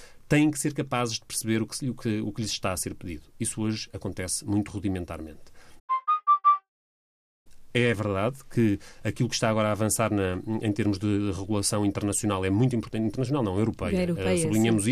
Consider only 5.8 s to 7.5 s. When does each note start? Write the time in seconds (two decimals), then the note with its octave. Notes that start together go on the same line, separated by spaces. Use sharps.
5.89 C6
6.07 D#6
6.27 D6
6.44 D6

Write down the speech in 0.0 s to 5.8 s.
têm que ser capazes de perceber o que, o, que, o que lhes está a ser pedido. Isso hoje acontece muito rudimentarmente.